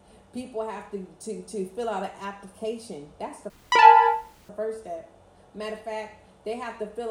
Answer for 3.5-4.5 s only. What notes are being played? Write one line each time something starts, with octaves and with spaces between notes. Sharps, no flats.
A#4 G#5 A5 B5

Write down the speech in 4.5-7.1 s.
first step. Matter of fact, they have to fill